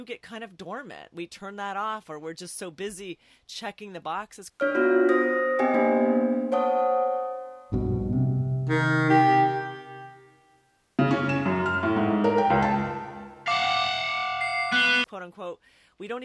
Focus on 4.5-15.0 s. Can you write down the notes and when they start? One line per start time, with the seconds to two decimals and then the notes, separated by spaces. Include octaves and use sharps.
4.60 D4 C#5 F6
4.75 B3 F4 F#4
5.09 C5 D#6 A#6
5.59 B3 C4 G4 D#5 G5 G#5
5.74 A#3 B3 D4 C5
6.52 C5 C#5 F#5 A5 D#6
7.72 A#1 G2 B2
8.13 C3
8.69 D#3
9.10 G4
10.99 C#3
11.11 C#4
11.29 E7
11.45 F#2
11.66 F6
11.83 A2
11.96 G#2
12.24 A#4
12.38 G5
12.50 C#2
12.62 A5
13.48 F5 F#5 D6
14.41 C7
14.72 B3 F#6 C7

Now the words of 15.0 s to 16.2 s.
quote unquote. We don't